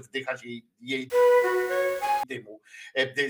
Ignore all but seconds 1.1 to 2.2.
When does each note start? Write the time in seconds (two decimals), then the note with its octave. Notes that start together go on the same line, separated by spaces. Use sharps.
1.12 B4
1.43 F#4
1.68 C#5
2.01 G#5